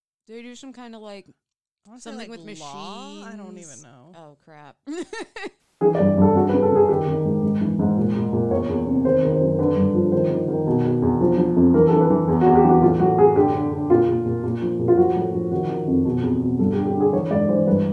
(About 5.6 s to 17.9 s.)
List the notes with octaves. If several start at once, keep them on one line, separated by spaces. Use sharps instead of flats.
E3 G#4
D5
G2
G2 A4
C#3 F#4
B4
C#3
A4
C#3 G#4
D#3 G4
D#3
G#2
G#2
E3
G#2
A#2
A#2
A#2
E2 C#5
E2
C3
D#3 C5
D#3
C5
F#2
D3 B4
G2
F3
D#3 C5
D#3
D#3
B2
B2
E2
F3
F3
F2
E3 A#4
A4
E3
B4
E3
E2
F#4
E2
G4
E3 F#4
A2 F4
A2 F#4
A2 G#4
D3 G4
D3
D3
A#2 F4
A#2
A#2
A#2
F3
A#2
F4
F3 F#4
A2
F3
D#3 F#4
D#3
F2
B2
E2
B2
G2 A4
G4
D3
G4
D3 G#4
E3 C#5
G#2 D5
E3 C5
G2 B4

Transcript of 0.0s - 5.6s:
do they do some kind of like I wanna say, something like, with machines law? I don't even know. oh crap